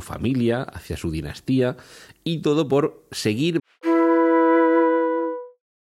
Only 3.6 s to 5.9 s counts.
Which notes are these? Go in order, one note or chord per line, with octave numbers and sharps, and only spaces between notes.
E4 B4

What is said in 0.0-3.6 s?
familia, hacia su dinastía, y todo por seguir